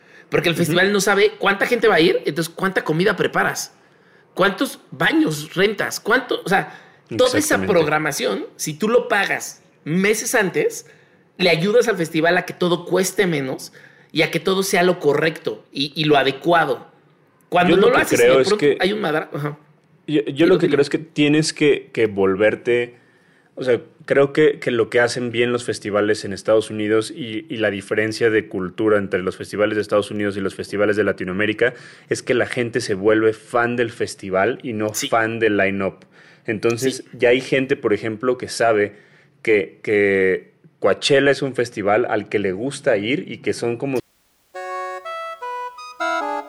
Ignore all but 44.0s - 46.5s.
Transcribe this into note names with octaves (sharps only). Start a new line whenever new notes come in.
F#4 C#5
E5
B4
D#6
E4 F5 F#5 E6
D4 G#4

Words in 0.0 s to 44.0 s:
Porque el festival no sabe cuánta gente va a ir, entonces cuánta comida preparas, cuántos baños rentas, cuánto, o sea, toda esa programación, si tú lo pagas meses antes, le ayudas al festival a que todo cueste menos y a que todo sea lo correcto y, lo adecuado. Cuando no lo, haces, creo es que hay un madra. Yo, lo que creo es que tienes que, volverte. O sea, creo que, lo que hacen bien los festivales en Estados Unidos y, la diferencia de cultura entre los festivales de Estados Unidos y los festivales de Latinoamérica es que la gente se vuelve fan del festival y no fan del line-up. Entonces, ya hay gente, por ejemplo, que sabe que, que Coachella es un festival al que le gusta ir y que son como